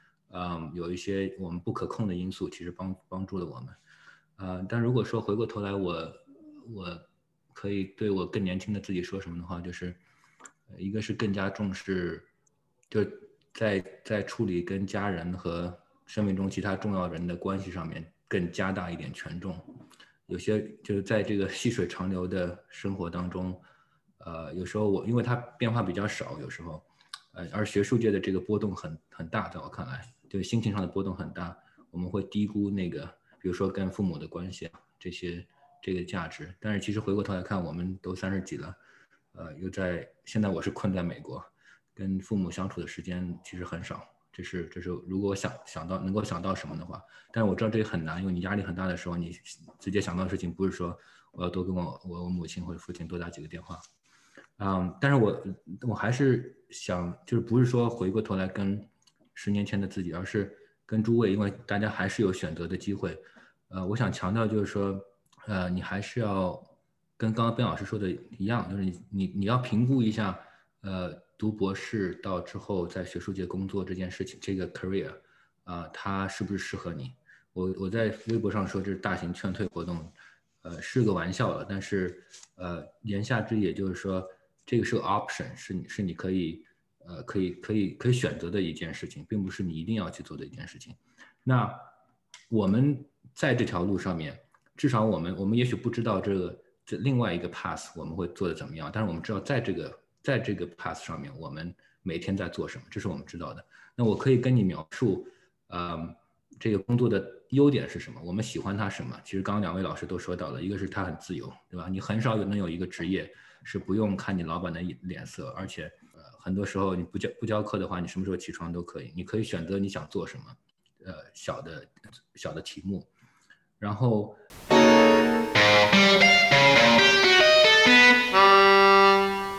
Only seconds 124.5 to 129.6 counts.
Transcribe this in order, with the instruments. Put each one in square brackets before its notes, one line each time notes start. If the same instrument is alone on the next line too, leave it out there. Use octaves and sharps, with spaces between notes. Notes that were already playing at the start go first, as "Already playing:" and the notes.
[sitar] C#3 C#4 D#5 [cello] A#3 [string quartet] D#4 [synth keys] F#4 A4 A#4
[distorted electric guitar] G#2
G3
F5
C#3
A#2
G4
F#4
D#5
A4
B3
[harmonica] G3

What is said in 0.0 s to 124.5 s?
嗯有一些我们不可控的因素，其实帮帮助了我们。呃，但如果说回过头来，我我可以对我更年轻的自己说什么的话，就是一个是更加重视，就。在在处理跟家人和生命中其他重要人的关系上面，更加大一点权重。有些就是在这个细水长流的生活当中，呃，有时候我因为它变化比较少，有时候，呃，而学术界的这个波动很很大，在我看来，就心情上的波动很大，我们会低估那个，比如说跟父母的关系啊，这些这个价值。但是其实回过头来看，我们都三十几了，呃，又在现在我是困在美国。跟父母相处的时间其实很少，这是这是如果想想到能够想到什么的话，但是我知道这也很难，因为你压力很大的时候，你直接想到的事情不是说我要多跟我我母亲或者父亲多打几个电话，嗯，但是我我还是想就是不是说回过头来跟十年前的自己，而是跟诸位，因为大家还是有选择的机会，呃，我想强调就是说，呃，你还是要跟刚刚边老师说的一样，就是你你你要评估一下，呃。读博士到之后在学术界工作这件事情，这个 career，啊，它是不是适合你？我我在微博上说这是大型劝退活动，呃，是个玩笑了。但是，呃，言下之意也就是说，这个是个 option，是你是你可以，呃，可以可以可以选择的一件事情，并不是你一定要去做的一件事情。那我们在这条路上面，至少我们我们也许不知道这个这另外一个 path 我们会做的怎么样，但是我们知道在这个。在这个 path 上面，我们 每天在做什么？这是我们知道的。那我可以跟你描述，呃，这个工作的优点是什么？我们喜欢它什么？其实刚刚两位老师都说到了，一个是它很自由，对吧？你很少有能有一个职业是不用看你老板的脸色，而且，很多时候你不教不教课的话，你什么时候起床都可以。你可以选择你想做什么，呃，小的小的题目。然后，